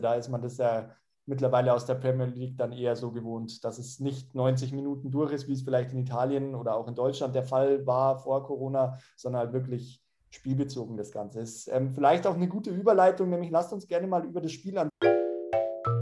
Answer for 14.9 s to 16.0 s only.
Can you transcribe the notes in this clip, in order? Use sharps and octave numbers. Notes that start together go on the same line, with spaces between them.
F4 G#4 B4 D5 F5 G5
C#5 E5 G5
A#2 E6